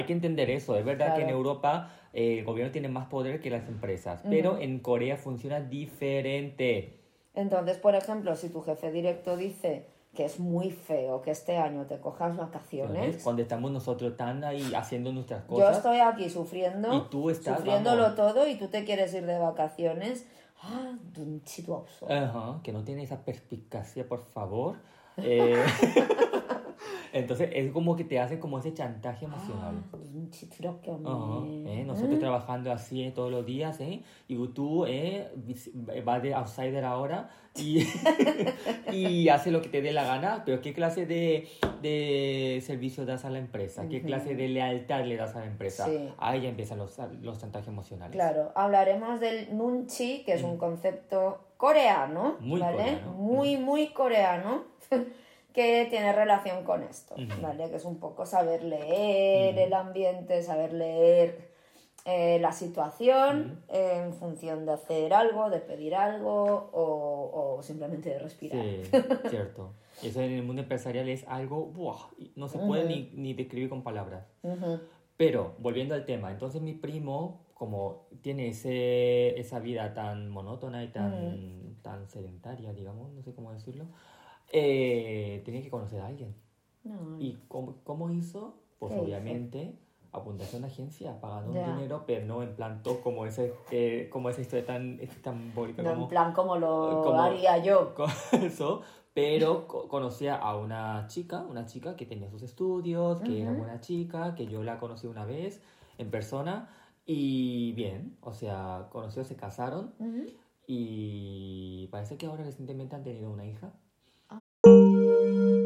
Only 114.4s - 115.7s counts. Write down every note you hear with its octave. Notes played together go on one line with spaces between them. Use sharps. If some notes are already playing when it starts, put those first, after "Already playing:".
G3 A#4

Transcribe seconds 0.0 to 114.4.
que entender eso. Es verdad que en. Europa eh, el gobierno tiene más poder que las empresas, pero en Corea funciona diferente. entonces, por ejemplo, si tu jefe directo dice que es muy feo que este año te cojas vacaciones. Cuando estamos nosotros tan ahí haciendo nuestras cosas. Yo estoy aquí sufriendo. Y tú estás. Sufriéndolo todo y tú te quieres ir de vacaciones. Ah, un. Ajá, que no tiene esa perspicacia, por favor. Eh, Entonces es como que te hace como ese chantaje emocional. Ah, pues, pinche troque, hombre. ¿eh? Nosotros ¿Eh? trabajando así eh, todos los días, ¿eh? Y tú, ¿eh? Vas de outsider ahora y, y hace lo que te dé la gana, pero ¿qué clase de, de servicio das a la empresa? ¿Qué uh -huh. clase de lealtad le das a la empresa? Sí. Ahí ya empiezan los, los chantajes emocionales. Claro, hablaremos del nunchi, que es un mm. concepto coreano, muy ¿vale? Coreano. Muy, muy coreano. que tiene relación con esto. ¿vale? Que es un poco saber leer el ambiente, saber leer eh, la situación en función de hacer algo, de pedir algo o, o simplemente de respirar. Sí, cierto. Eso en el mundo empresarial es algo, no se puede ni, ni describir con palabras. Pero, volviendo al tema, entonces mi primo, como tiene ese, esa vida tan monótona y tan, tan sedentaria, digamos, no sé cómo decirlo, eh, tenía que conocer a alguien. No, ¿Y cómo, cómo hizo? Pues ¿Qué hizo? obviamente apuntarse a una agencia, pagando Ya. un dinero, pero no en plan todo como, ese, eh, como esa historia tan, tan bonita no, como... en plan como lo como- haría yo. eso, pero co- conocía a una chica, una chica que tenía sus estudios, que era buena chica, que yo la conocí una vez en persona y bien, o sea, conoció, se casaron Ujú. y parece que ahora recientemente han tenido una hija. Ah,